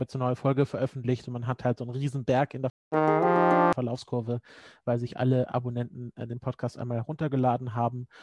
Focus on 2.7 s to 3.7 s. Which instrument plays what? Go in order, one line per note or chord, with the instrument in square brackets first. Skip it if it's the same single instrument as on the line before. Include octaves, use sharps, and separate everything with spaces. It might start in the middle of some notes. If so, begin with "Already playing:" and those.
[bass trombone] D#3 [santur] A#4
[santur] G#4
[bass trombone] F3 [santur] G4
[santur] D#4
D4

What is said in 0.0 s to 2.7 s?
jetzt eine neue Folge veröffentlicht und man hat halt so einen riesen Berg in der